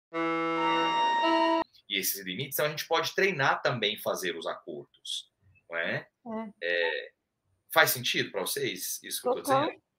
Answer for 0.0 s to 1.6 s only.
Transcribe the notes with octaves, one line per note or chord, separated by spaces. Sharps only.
E3
A#5
E4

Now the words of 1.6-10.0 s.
e esses limites, então a gente pode treinar também fazer os acordos. Não é? é. é faz sentido para vocês isso que total, eu estou dizendo?